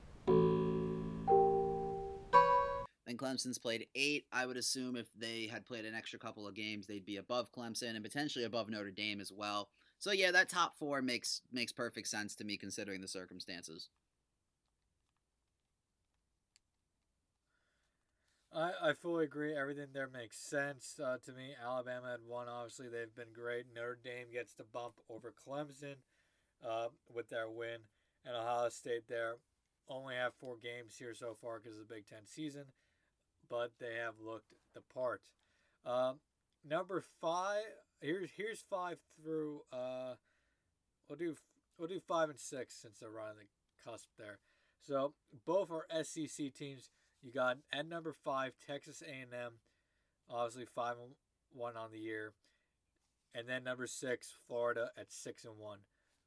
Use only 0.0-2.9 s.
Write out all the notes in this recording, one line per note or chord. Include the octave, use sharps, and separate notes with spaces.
A1 F#4 A4
G4 A#4 G5
B4 C#5 B5 C#6 G6